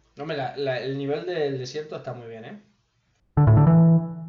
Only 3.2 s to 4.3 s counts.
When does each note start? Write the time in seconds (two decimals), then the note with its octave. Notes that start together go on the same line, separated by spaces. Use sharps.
3.37 D3
3.47 A2
3.57 D3
3.67 E3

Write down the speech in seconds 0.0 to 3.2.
No, me la- la- el nivel del desierto está muy bien, ¿eh?